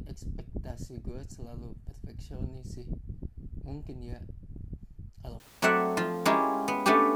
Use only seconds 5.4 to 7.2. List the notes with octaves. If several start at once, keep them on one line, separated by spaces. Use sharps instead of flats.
F#3 A3 C4 D5 E5 F#5
F3 F4
G#3 C#4 E4 F4 G4 A#4
B3
A3 B3 C#4 D4 G4